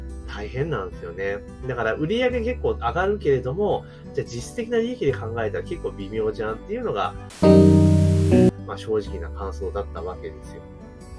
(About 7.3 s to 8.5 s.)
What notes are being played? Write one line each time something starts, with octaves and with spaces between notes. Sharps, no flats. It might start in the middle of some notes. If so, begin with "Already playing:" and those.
F#2 D#3 G3 D#4
B2 F#3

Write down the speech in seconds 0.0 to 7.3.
大変なんですよね。だから売り上げ結構上がるけれども、じゃあ実質的な利益で考えたら結構微妙じゃんっていうのが、